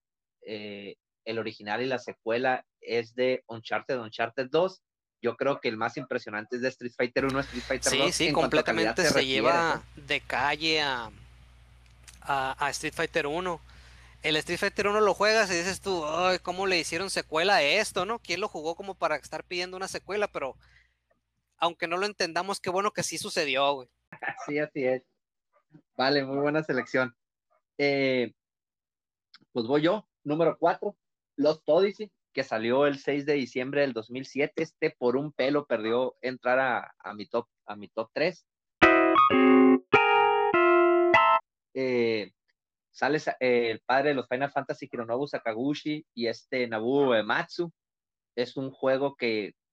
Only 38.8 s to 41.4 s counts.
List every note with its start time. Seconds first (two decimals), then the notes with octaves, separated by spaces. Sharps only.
38.83 E4 F#4 C5 D#5 E5
39.15 C#6 D#6
39.30 C4 F#4 G#4 C#5
39.94 G#4 A#4 G5 G#5 A#5
40.54 F4 E5
41.14 E5 A5 A#5 C6 E6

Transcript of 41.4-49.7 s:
Eh, sale eh, el padre de los Final Fantasy, Hironobu Sakaguchi, y este Nabu Ematsu. Es un juego que